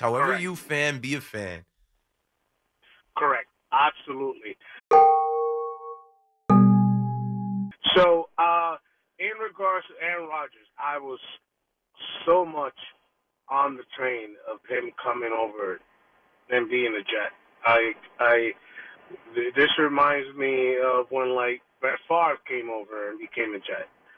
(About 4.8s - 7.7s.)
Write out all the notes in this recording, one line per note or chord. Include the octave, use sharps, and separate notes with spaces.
A4 A#4 G5 C#6
B2 G3 A4 G#5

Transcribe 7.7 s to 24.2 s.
So, uh, in regards to Aaron Rodgers, I was so much on the train of him coming over and being a Jet. I, I, this reminds me of when like Brett Favre came over and became a Jet,